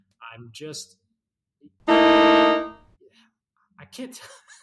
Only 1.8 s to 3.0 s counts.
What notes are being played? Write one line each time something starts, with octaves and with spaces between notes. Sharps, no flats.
A3 A#3 D#4 E4